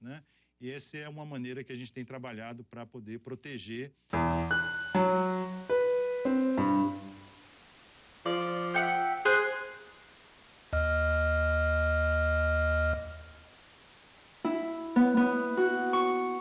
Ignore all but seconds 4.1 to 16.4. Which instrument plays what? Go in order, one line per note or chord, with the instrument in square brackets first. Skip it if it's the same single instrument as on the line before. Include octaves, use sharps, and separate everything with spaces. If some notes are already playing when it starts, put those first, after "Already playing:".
[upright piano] E2
F#6
F#3
B4
C4
G2
[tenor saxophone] F3 [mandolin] D5
[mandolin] E5 F#5 G5
[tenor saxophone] G#4 [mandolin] C5 F#6
[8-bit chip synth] D#2 D#5 F6
[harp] E4
B3
B3
F#4
C#6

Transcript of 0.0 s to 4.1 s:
né? E essa é uma maneira que a gente tem trabalhado para poder proteger